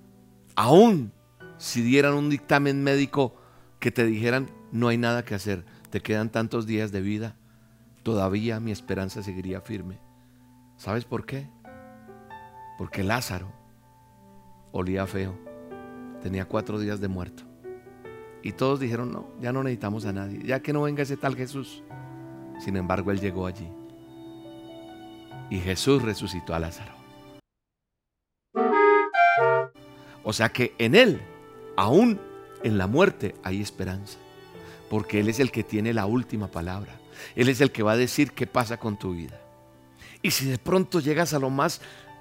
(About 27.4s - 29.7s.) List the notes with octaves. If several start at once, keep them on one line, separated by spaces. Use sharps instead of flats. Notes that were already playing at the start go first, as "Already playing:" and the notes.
A3 B3 G4 A4 A#4
D#4 G4 G#4
F5 G5
C3 A#4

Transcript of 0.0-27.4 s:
aún si dieran un dictamen médico que te dijeran no hay nada que hacer, te quedan tantos días de vida, todavía mi esperanza seguiría firme. ¿Sabes por qué? Porque Lázaro olía feo, tenía cuatro días de muerto. Y todos dijeron, no, ya no necesitamos a nadie, ya que no venga ese tal Jesús. Sin embargo, él llegó allí. Y Jesús resucitó a Lázaro.